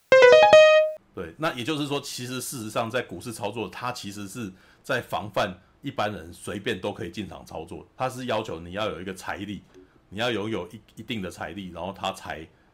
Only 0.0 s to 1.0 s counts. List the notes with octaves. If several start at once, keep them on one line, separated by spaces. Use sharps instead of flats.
C5
B4
D#5
G#5
D#5